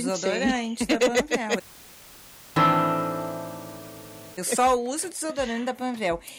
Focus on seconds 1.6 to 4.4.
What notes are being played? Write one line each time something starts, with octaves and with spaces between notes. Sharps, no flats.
A2 D#3 E3 A3 C4 D4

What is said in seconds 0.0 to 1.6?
Meu desodorante da Panvel.